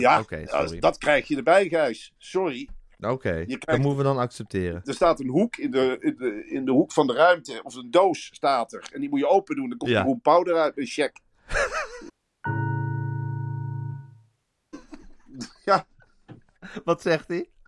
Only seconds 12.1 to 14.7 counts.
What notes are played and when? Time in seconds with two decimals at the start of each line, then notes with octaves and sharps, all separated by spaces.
12.44 A2 C#3 A#5 F#6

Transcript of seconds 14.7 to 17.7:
ja, Wat zegt hij?